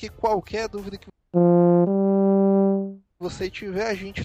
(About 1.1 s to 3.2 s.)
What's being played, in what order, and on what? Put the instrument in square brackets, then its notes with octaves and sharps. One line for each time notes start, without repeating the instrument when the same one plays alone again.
[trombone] F3
G3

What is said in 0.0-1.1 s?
que qualquer dúvida que